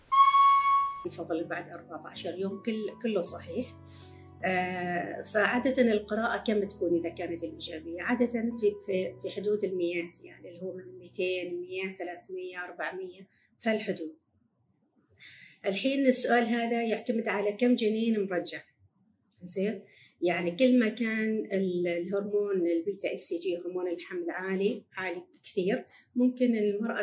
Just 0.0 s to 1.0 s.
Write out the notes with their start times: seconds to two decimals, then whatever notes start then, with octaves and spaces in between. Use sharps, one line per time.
0.13 C#6